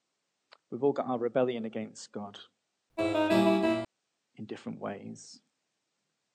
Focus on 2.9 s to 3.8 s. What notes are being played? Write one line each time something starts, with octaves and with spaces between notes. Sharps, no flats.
G#2 E4
D#4
G3 A#3 C#4 E4
E4
A#2 E4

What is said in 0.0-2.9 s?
We've all got our rebellion against God